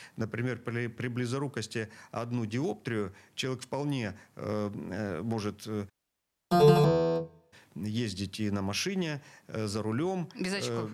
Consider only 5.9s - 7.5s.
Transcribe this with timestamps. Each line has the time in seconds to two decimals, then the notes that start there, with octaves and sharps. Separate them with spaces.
6.52 F3
6.60 D3
6.68 F3
6.76 D3
6.84 E2